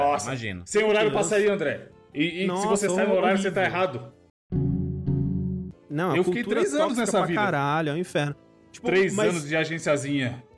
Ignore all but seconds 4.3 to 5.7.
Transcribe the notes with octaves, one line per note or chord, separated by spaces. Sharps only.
E2 C#3 F#3
E2 C#3 F#3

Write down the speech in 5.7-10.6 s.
Não, Eu fiquei três anos nessa vida. caralho, é um inferno. Tipo, Três mas- anos de agenciazinha.